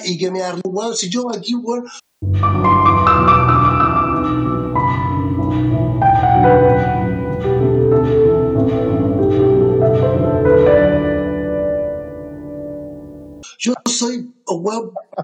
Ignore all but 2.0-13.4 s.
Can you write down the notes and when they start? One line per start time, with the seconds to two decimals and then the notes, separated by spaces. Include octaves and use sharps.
2.22 G1
2.43 D6
2.53 G2 F#3
2.64 C6
2.85 E2 D6
3.07 E6
3.17 B2 F#3
3.28 D6
3.48 D2 E6
3.65 D6
3.80 C3 E3 E6
3.96 D6
4.12 B1
4.44 B2 F#3
4.75 F#1 B5
5.07 F#2 D3
5.38 B1
5.70 A2 E3
6.02 E1 G5
6.23 F#5
6.34 D2 D3 F#3
6.44 B4
6.65 A1
6.97 A2 F#3
7.29 E1
7.44 G4
7.60 D2 C3 A4
7.91 D2 A4
8.23 C3 E3
8.55 A1
8.87 G2 E3
9.18 B1 G4
9.39 G4
9.50 B2 F#3
9.60 A4
9.81 F#1 E5
10.02 C5
10.13 E2 D3 F#3
10.24 A4
10.45 D2 B4
10.66 D5
10.77 D3 F#3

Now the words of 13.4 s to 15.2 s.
yo soy, oh, weón,